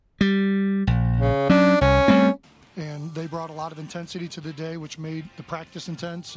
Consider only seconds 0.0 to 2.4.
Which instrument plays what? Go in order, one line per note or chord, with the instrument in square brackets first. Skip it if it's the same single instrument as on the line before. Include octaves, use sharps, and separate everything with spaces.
[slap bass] G3
A#1
[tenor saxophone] C#3
[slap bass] F#3 C#4 [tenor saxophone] D4
[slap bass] C2 [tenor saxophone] C#4
[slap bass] G3 A3 C4